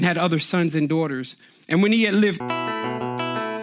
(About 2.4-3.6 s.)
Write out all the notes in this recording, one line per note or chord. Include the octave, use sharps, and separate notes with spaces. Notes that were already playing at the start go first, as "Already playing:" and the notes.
Already playing: B2
E4
A3
B2
B2
E4
A3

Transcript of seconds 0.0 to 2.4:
had other sons and daughters. And when he had lived